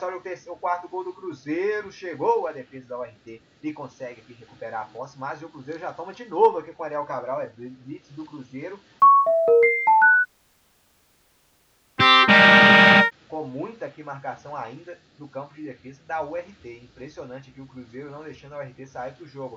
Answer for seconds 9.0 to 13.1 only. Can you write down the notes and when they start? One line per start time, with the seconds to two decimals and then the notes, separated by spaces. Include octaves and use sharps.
9.02 C#6
9.26 E5
9.48 A#4
9.63 C7
9.87 A5
10.02 F#6
12.00 C4 G4
12.29 G3 G#3 A#4